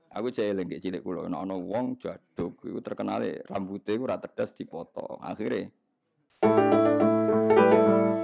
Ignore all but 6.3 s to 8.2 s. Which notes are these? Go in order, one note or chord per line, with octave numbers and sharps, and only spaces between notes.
A2 A3 E4 A4
D4 G4
A2 A3 E4
D4
A2 A3 E4
A2 A3
A4
A2 G3 G4 B4
E4 A4
A2 G3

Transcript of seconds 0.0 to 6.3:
Aku cek lagi cilik kulo, nah ono wong jaduk, itu terkenal rambutnya itu rata das dipotong, akhirnya